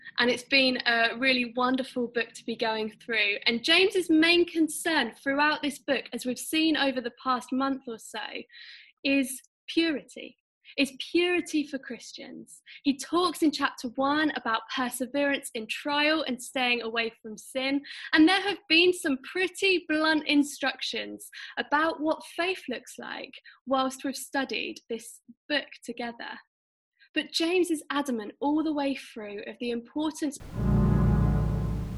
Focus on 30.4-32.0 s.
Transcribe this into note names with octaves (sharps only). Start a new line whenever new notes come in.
A#1 E2 A2 D3 F#3 G#3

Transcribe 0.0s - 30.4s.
and it's been a really wonderful book to be going through. And James's main concern throughout this book, as we've seen over the past month or so, is purity is purity for Christians. He talks in chapter one about perseverance in trial and staying away from sin. And there have been some pretty blunt instructions about what faith looks like whilst we've studied this book together. But James is adamant all the way through of the importance